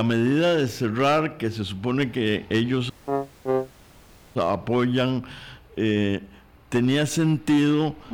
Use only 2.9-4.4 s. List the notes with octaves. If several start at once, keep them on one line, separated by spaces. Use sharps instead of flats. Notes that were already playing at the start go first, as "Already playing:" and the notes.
C#3
C3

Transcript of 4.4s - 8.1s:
apoyan, eh, tenía sentido